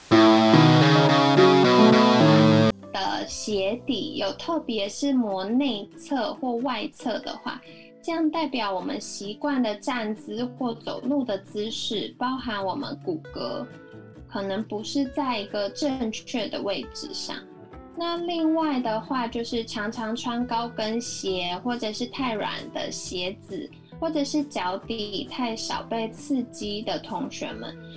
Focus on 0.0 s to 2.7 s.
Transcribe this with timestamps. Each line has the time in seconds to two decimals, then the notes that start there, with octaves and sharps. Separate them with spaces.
0.12 A2 E4
0.53 B2 D#3
0.81 C#3
0.95 D#4
1.09 C#3
1.37 C#3 F#3
1.64 B2
1.78 A3
1.92 B2
2.20 A2 D#3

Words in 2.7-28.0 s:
的鞋底有特别是磨内侧或外侧的话，这样代表我们习惯的站姿或走路的姿势，包含我们骨骼。可能不是在一个正确的位置上。那另外的话，就是常常穿高跟鞋，或者是太软的鞋子，或者是脚底太少被刺激的同学们，